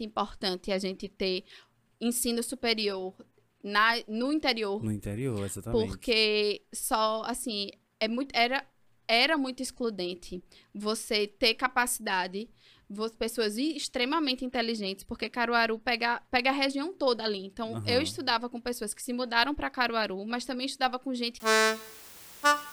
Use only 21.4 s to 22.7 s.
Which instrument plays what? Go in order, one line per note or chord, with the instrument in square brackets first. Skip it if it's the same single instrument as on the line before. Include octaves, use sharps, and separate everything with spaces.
[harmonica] A3
D4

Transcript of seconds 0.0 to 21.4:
importante a gente ter ensino superior na, no interior, No interior, exatamente. porque só, assim, é muito, era, era muito excludente você ter capacidade, vo- pessoas extremamente inteligentes, porque Caruaru pega, pega a região toda ali. Então, Aham. eu estudava com pessoas que se mudaram para Caruaru, mas também estudava com gente